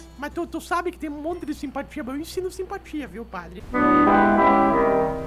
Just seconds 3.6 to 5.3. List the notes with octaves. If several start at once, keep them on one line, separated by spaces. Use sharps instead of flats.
A2 F#3 B3 D4
G#3 B3 E4 G4 B4
G#3 C#4 E4 G4
C3 D#3 G3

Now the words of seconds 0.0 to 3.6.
Mas tu, tu sabe que tem um monte de simpatia. Eu ensino simpatia, viu, padre?